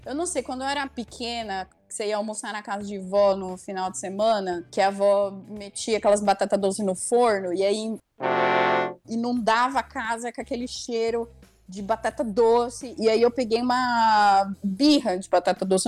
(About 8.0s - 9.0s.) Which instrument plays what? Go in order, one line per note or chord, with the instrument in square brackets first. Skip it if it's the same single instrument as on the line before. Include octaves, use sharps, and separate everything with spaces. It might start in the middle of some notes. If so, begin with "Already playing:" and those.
[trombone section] C3 F3 A3 D4 F#4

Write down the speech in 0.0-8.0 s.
Eu não sei, quando eu era pequena, que você ia almoçar na casa de vó no final de semana, que a avó metia aquelas batatas doces no forno e aí